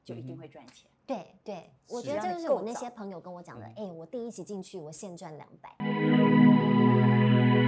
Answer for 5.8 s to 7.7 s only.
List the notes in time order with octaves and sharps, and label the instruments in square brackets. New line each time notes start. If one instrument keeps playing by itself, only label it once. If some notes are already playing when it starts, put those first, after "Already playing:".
Already playing: [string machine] D#3 G#3 B3 B5
B2 G#3 B3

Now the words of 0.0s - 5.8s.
就一定会赚钱。对对，我觉得这就是我那些朋友跟我讲的。哎，我第一期进去，我现赚两百。